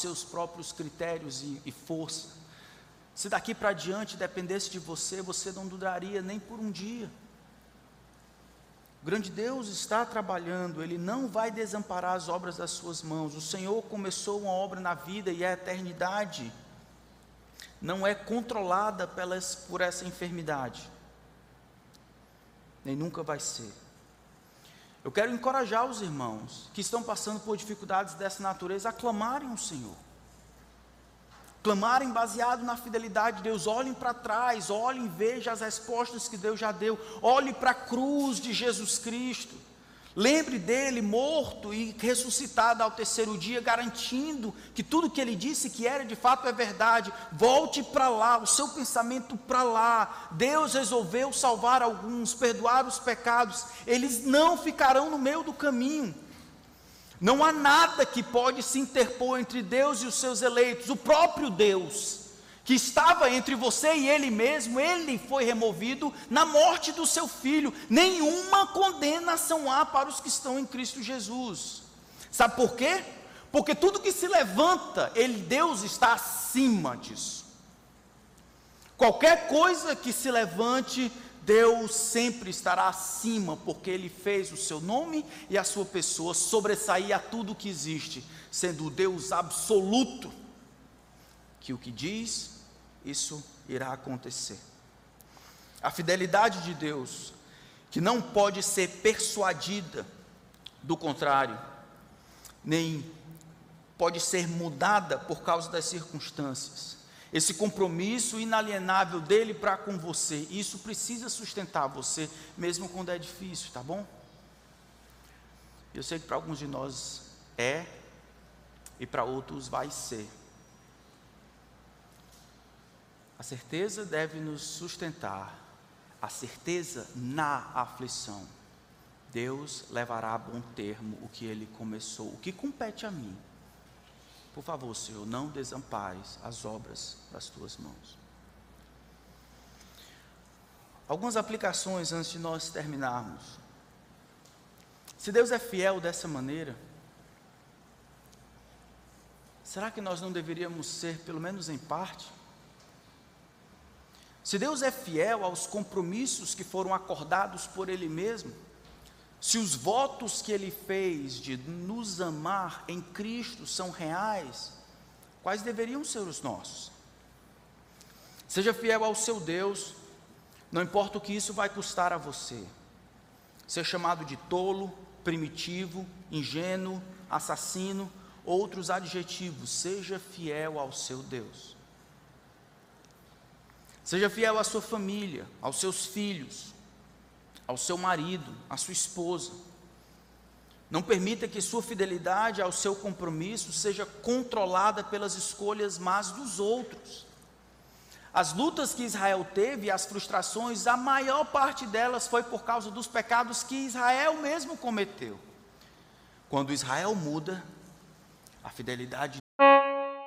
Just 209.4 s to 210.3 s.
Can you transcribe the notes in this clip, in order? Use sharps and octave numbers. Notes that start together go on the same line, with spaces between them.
C#4